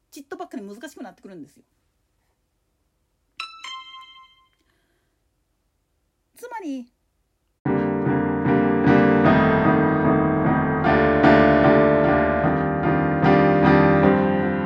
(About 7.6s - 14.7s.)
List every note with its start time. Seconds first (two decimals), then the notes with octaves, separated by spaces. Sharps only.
7.65 F2 D3 G3 A#3
8.05 F2 D3 G3 A#3
8.45 F2 D3 G3 A#3
8.84 F2 D3 G3 A#3
9.24 G1 F2 D#3 A3 D#4
9.64 G1 F2 D#3 A3 D#4
10.04 G1 F2 D#3 A3 D#4
10.44 G1 F2 D#3 A3 D#4
10.84 D#2 D3 A3 D4 F4
11.23 D#2 D3 A3 D4 F4
11.64 D#2 D3 A3 D4 F4
12.04 D#2 D3 A3 D4 F4
12.43 F2 D#3 G3 D4 F4
12.83 F2 D#3 G3 D4 F4
13.23 F2 D#3 G3 D4 F4
13.63 F2 D#3 G3 D4 F4
14.03 G2 F3 C4
14.42 F3 C4